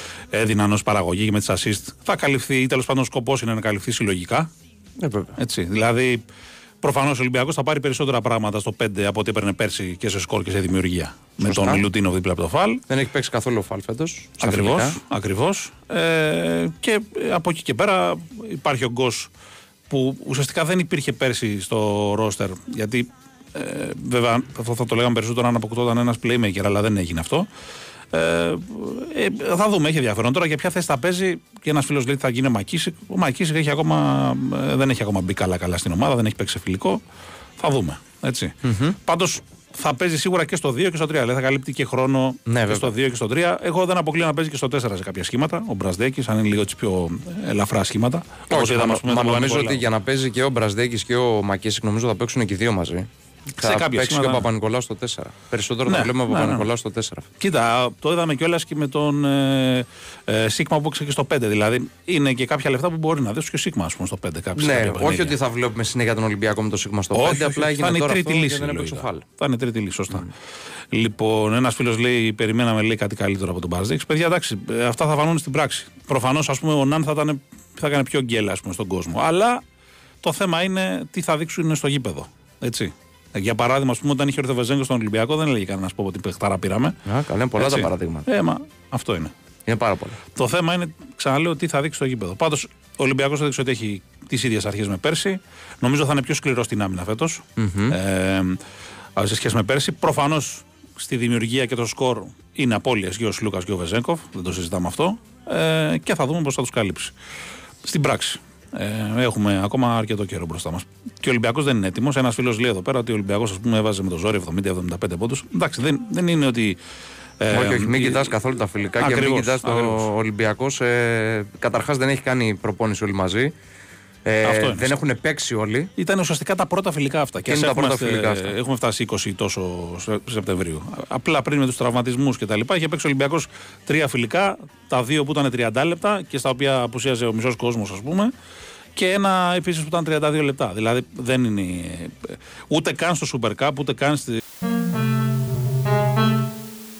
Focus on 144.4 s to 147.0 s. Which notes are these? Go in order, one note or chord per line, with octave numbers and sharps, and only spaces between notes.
F#3 A#3
F3
C3 A3
C3
B2
C#3
C3
C3 G#3
C3
A3